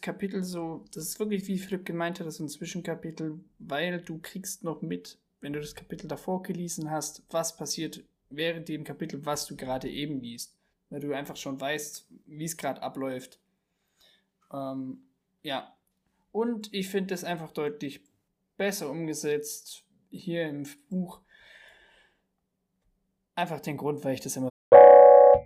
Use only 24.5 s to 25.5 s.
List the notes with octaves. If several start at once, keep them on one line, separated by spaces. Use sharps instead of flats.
B4 C#5 D5 F#5 G#5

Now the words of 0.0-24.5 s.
Kapitel so, das ist wirklich, wie Philipp gemeint hat, das ist ein Zwischenkapitel, weil du kriegst noch mit, wenn du das Kapitel davor gelesen hast, was passiert während dem Kapitel, was du gerade eben liest. Weil du einfach schon weißt, wie es gerade abläuft. Ähm, ja. Und ich finde das einfach deutlich besser umgesetzt hier im Buch Einfach den Grund, weil ich das immer